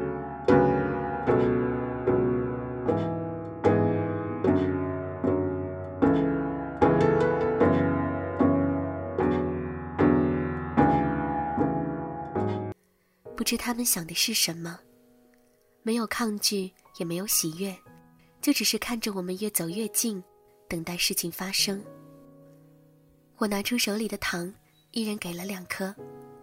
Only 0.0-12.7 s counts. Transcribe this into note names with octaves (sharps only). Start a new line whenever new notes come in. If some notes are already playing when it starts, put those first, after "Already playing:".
Already playing: D2 C#3 F#3 A4
D2 C#3 F#3 B4
C#2 B2 F#3 A4
C#2 B2 F#3
G#2 E3
G#2 E3 G#4
F#2 D3 F#3
F#2 D3 F#3
C#2 C#3 E3 A4
C#2 C#3 E3 G#4
A4
B4
A4
F#2 C#3 E3 B3
F#2 C#3 E3 C#4
E2 D3 F#3
E2 D3 F#3
D2 C#3 E3 D4
D2 C#3 E3
G#2 F#3